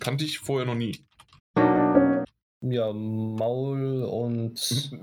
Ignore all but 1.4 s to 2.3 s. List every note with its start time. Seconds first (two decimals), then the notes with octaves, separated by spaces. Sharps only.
1.56 B2 F#3 A#3 D4 D#4
1.76 D4
1.95 C#4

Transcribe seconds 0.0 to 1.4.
Kannte ich vorher noch nie.